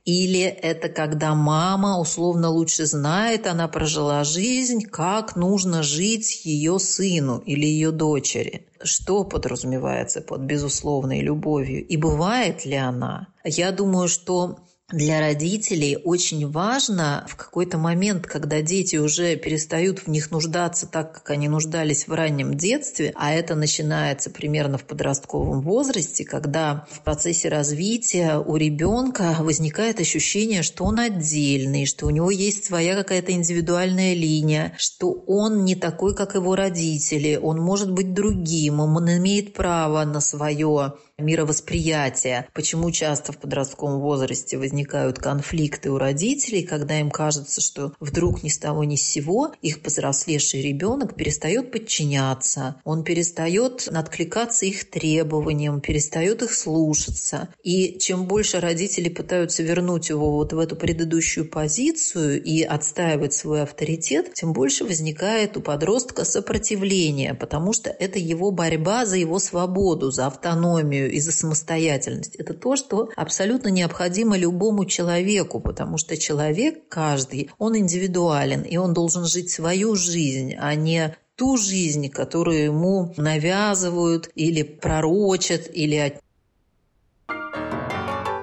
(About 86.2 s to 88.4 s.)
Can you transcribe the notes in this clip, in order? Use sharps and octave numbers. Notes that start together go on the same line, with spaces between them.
D#4 D6 F6 C7
D#1 D#4 C#5
F#1 B1 E4
D#1 F#2 G4 C7
C#4 D4 D5
C#4 G4 A4 B4 A5